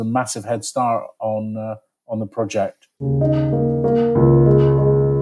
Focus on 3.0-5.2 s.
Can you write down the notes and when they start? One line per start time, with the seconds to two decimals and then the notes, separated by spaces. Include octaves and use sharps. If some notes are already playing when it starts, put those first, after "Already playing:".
Already playing: D#2 C#3
3.21 D#4
3.52 A#3
3.84 A#3
4.15 C#2
4.46 G#3
4.78 G#3